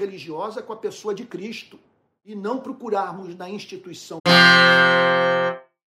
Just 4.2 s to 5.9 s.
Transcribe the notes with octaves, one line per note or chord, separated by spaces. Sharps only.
C3 F3